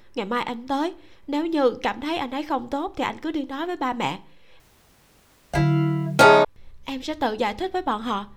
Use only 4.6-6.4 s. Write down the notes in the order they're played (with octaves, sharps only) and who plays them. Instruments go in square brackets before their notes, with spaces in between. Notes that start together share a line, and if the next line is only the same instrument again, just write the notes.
[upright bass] D3 F#3 [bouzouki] E4 F5
[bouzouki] G#3 B3 G4 [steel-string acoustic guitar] C#4 D#4 [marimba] E5 A5 F6